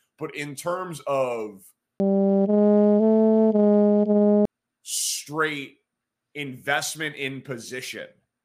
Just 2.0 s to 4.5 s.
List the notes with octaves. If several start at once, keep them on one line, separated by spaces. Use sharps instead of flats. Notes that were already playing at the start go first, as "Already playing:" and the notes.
Already playing: G3
G#3
A3
G#3
G#3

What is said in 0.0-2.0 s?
But in terms of